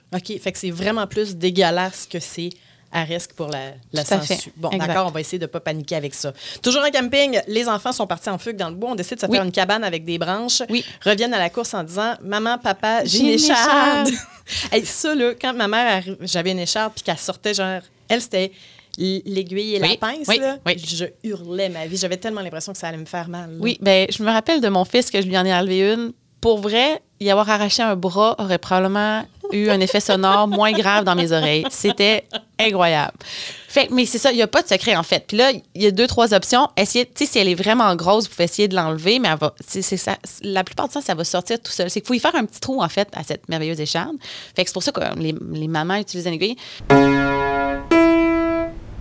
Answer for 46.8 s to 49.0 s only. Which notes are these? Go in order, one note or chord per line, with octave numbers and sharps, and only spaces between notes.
C#3
E4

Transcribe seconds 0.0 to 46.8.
OK, fait que c'est vraiment plus dégueulasse que c'est à risque pour la, la. Bon, d'accord, on va essayer de ne pas paniquer avec ça. Toujours en camping, les enfants sont partis en fugue dans le bois. On décide de se Oui. faire une cabane avec des branches. Oui. Reviennent à la course en disant Maman, papa, j'ai une écharde. Hey, ça, là, quand ma mère, j'avais une écharde puis qu'elle sortait, genre, elle, c'était l'aiguille et la pince. oui, là. oui. Je hurlais ma vie. J'avais tellement l'impression que ça allait me faire mal. là. Oui, ben je me rappelle de mon fils que je lui en ai enlevé une. Pour vrai, y avoir arraché un bras aurait probablement eu un effet sonore moins grave dans mes oreilles. C'était incroyable. Fait, mais c'est ça, il n'y a pas de secret en fait. Puis là, il y a deux, trois options. Essayez, si elle est vraiment grosse, vous pouvez essayer de l'enlever, mais c'est ça, la plupart du temps, ça va sortir tout seul. C'est qu'il faut y faire un petit trou en fait à cette merveilleuse écharde. Fait que c'est pour ça que les, les mamans utilisent une aiguille.